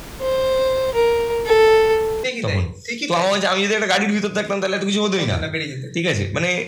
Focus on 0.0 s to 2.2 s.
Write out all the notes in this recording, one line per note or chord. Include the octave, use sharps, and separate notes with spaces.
C5
A#4
A4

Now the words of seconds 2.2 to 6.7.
তখন। তো আমার আমি যদি একটা গাড়ির ভিতর থাকতাম তাহলে এত কিছু হতোই না। ঠিক আছে? মানে